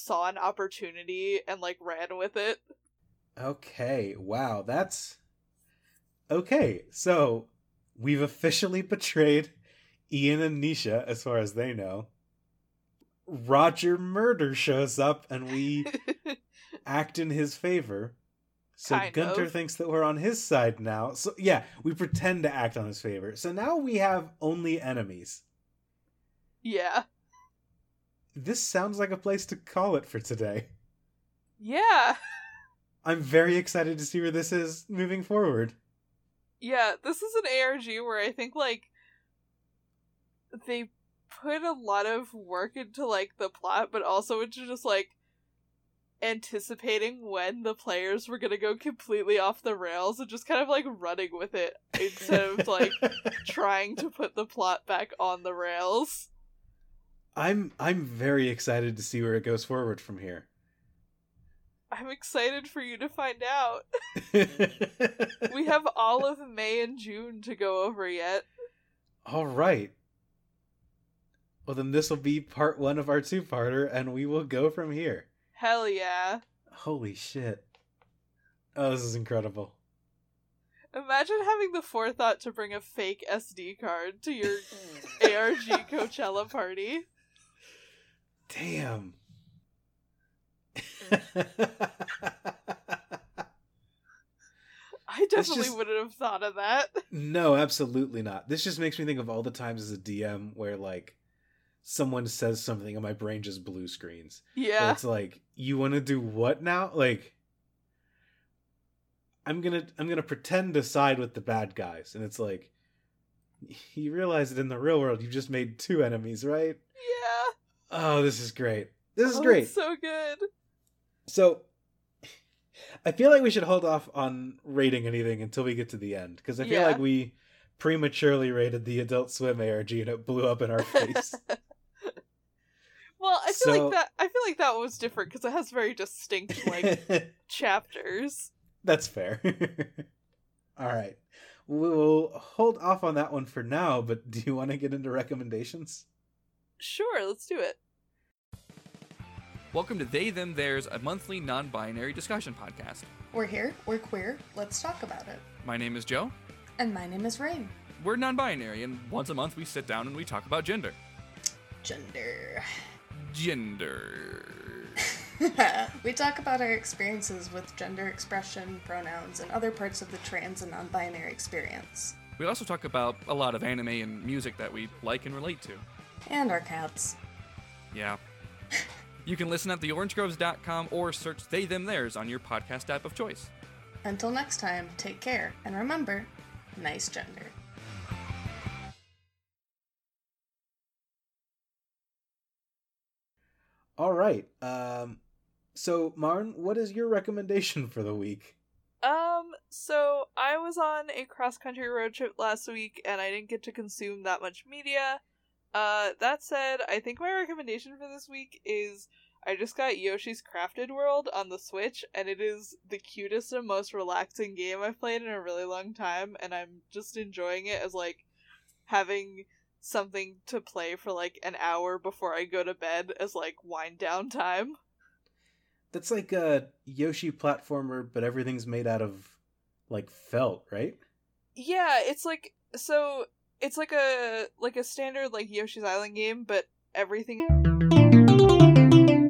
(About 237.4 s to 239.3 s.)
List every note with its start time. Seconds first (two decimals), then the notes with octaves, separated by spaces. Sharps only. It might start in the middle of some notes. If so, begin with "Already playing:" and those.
Already playing: E4
237.49 D2
237.65 E3
237.81 E3
237.91 E4
237.96 A#2 D4
238.12 A#2 A#3
238.28 C3 G4
238.39 G4
238.44 C2
238.49 F4
238.60 D3 E4
238.76 D3 C4
238.91 C3 E4
239.08 D4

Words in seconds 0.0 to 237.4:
saw an opportunity and like ran with it. Okay, wow, that's okay. So we've officially betrayed Ian and Nisha, as far as they know. Roger Murder shows up, and we act in his favor. So Kind Gunter of. thinks that we're on his side now. So yeah, we pretend to act on his favor. So now we have only enemies. yeah. This sounds like a place to call it for today. Yeah. I'm very excited to see where this is moving forward. Yeah, this is an ARG where I think like they put a lot of work into like the plot, but also into just like anticipating when the players were gonna go completely off the rails and just kind of like running with it instead of like trying to put the plot back on the rails. I'm I'm very excited to see where it goes forward from here. I'm excited for you to find out. We have all of May and June to go over yet. All right. Well, then this will be part one of our two-parter, and we will go from here. Hell yeah. Holy shit. Oh, this is incredible. Imagine having the forethought to bring a fake SD card to your ARG Coachella party. Damn. I definitely just- wouldn't have thought of that. no, absolutely not. This just makes me think of all the times as a DM where like someone says something and my brain just blue screens. Yeah. It's like, you want to do what now? Like I'm going to I'm to pretend to side with the bad guys and it's like you realize that in the real world you've just made two enemies, right? Yeah. Oh, this is great. This is Oh, great. it's so good. So, I feel like we should hold off on rating anything until we get to the end because I feel Yeah. like we prematurely rated the Adult Swim ARG and it blew up in our face. Well, I feel So- like that I feel like that was different because it has very distinct like chapters. That's fair. All right, we'll hold off on that one for now. But do you want to get into recommendations? Sure, let's do it. Welcome to They Them Theirs, a monthly non-binary discussion podcast. We're here, we're queer, let's talk about it. My name is Joe. And my name is Rain. We're non-binary, and once a month we sit down and we talk about gender. Gender. Gender. we talk about our experiences with gender expression, pronouns, and other parts of the trans and non binary experience. We also talk about a lot of anime and music that we like and relate to. And our cats. Yeah. You can listen at theorangegroves.com or search They Them Theirs on your podcast app of choice. Until next time, take care, and remember nice gender. All right. Um, so Marn, what is your recommendation for the week? Um, so I was on a cross country road trip last week and I didn't get to consume that much media. Uh, that said, I think my recommendation for this week is I just got Yoshi's Crafted World on the Switch and it is the cutest and most relaxing game I've played in a really long time and I'm just enjoying it as like having something to play for like an hour before I go to bed as like wind down time. That's like a Yoshi platformer, but everything's made out of like felt, right? Yeah, it's like so it's like a like a standard like Yoshi's Island game, but everything